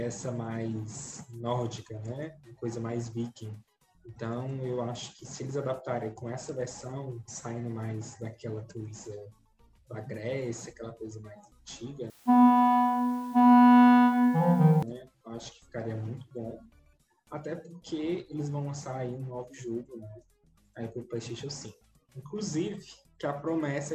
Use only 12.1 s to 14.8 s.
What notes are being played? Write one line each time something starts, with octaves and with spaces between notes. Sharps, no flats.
B3
B3
E3
F3
D#3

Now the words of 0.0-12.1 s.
essa mais nórdica, né, coisa mais viking. Então, eu acho que se eles adaptarem com essa versão, saindo mais daquela coisa da Grécia, aquela coisa mais antiga,